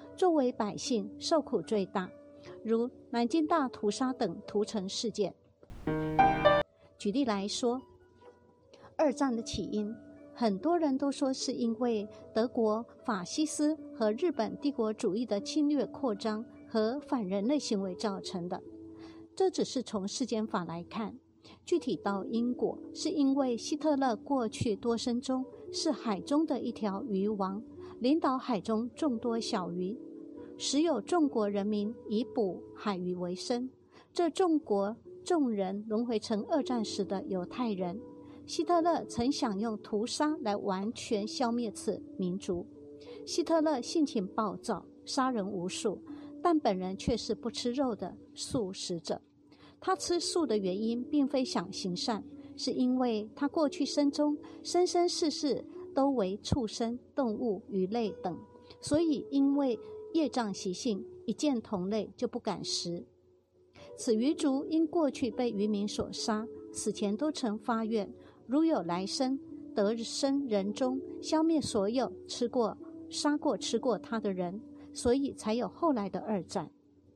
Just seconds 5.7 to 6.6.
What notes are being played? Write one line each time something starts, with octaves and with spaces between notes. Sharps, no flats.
D#3
C2 G5
D5